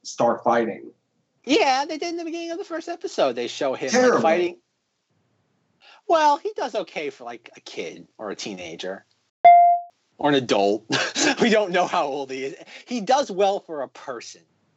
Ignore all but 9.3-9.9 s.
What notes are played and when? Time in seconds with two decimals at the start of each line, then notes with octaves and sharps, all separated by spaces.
9.45 F5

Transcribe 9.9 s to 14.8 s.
or an adult. we don't know how old he is. He does well for a person